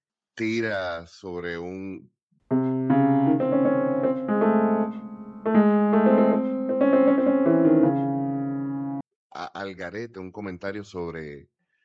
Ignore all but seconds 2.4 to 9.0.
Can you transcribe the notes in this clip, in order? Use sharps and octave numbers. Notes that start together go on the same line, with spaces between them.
C3
C#3
D#3
C4
C#4
C#4
C4
G#3
A3
A3
G#3
A3
C4
C4
C4
C4
C#4
C4
C#4
C4
C#4
E3
D#3
C#3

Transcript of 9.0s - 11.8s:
algarete, un comentario sobre